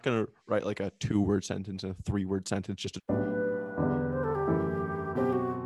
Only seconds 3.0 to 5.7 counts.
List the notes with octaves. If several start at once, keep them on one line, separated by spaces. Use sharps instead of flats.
B1 A2 G3 D4 B4
E2 D3 G3 B3 D4
C5
A4
G4
F#2 E3 A3 E4 A4
B2 F#3 C4 G4
F#4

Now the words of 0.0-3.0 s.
going to write like a two word sentence and a three word sentence just to